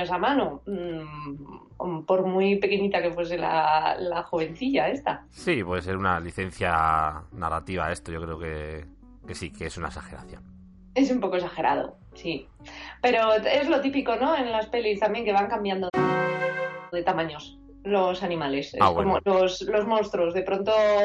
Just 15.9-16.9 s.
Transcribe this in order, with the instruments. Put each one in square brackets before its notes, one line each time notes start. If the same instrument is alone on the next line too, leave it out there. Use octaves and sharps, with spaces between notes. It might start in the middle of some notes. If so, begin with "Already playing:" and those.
[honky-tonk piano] D#3 F#5 [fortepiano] F#3 F#4 [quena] C5